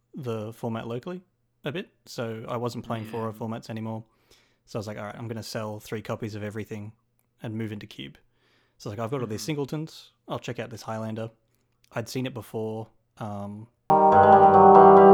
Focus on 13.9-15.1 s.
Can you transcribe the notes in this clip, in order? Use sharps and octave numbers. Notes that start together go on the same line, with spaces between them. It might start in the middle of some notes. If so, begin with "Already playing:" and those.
Already playing: D#3 G3
G2 G#3
G#3
G3
G2
F#3
E3 G3
G3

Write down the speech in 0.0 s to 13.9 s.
the format locally a bit. So I wasn't playing yeah. 4 formats anymore. So I was like, all right, I'm going to sell three copies of everything and move into Cube. So it's like, I've got all these mm-hmm. singletons. I'll check out this Highlander. I'd seen it before um,